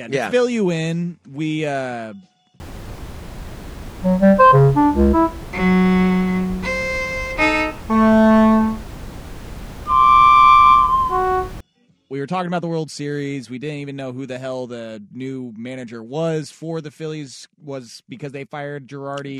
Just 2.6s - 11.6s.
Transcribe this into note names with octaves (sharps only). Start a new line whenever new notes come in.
F#3
G3
C5
C#3
D4
C#2
E4
F#3
C5
D#4 A4
A3
C6 D6
F#4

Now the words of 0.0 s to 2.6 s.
Yeah, to Yeah. fill you in, we uh